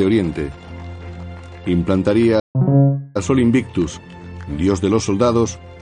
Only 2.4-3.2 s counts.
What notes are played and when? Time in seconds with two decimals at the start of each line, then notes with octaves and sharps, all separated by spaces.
2.55 C3
2.61 F#3
2.68 C#3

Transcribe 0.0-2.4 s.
Oriente. Implantaría